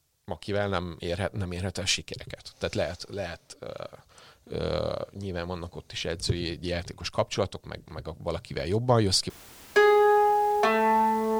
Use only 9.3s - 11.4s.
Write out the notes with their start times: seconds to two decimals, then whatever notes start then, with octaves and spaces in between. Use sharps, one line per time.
9.76 G#4
10.63 A3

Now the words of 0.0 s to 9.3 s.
akivel nem érhet, nem érhet el sikereket. Tehát lehet, lehet uh, uh, nyilván vannak ott is edzői játékos kapcsolatok, meg, meg a, valakivel jobban jössz ki,